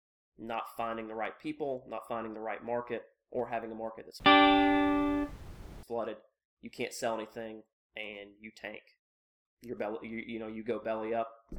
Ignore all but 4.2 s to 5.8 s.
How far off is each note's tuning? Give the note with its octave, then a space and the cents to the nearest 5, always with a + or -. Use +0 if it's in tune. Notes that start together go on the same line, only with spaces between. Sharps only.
D4 -20 G4 -5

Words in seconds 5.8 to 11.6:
flooded. You can't sell anything and you tank. Your belly you, you know you go belly up